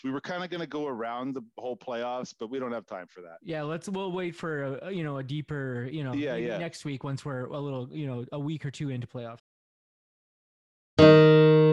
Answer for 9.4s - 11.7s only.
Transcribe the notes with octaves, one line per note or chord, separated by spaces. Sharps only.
D#3 D#4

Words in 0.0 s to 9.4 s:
We were kind of going to go around the whole playoffs, but we don't have time for that. Yeah, let's we'll wait for a, you know a deeper you know Yeah, yeah. next week once we're a little you know a week or two into playoffs.